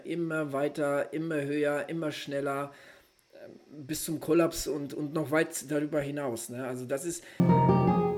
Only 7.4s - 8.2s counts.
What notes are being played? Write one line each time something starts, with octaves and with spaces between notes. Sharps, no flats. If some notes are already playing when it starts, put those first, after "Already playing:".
Already playing: C3 F3 C4 D#4
A#4
G4
G#4